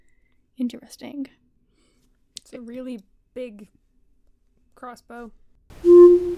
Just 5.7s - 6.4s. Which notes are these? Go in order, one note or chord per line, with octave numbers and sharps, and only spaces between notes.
F4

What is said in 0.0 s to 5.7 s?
Interesting. It's a really big crossbow.